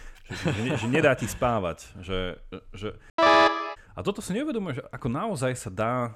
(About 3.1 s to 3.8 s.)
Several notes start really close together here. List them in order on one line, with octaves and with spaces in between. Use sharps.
E4 D5 G#4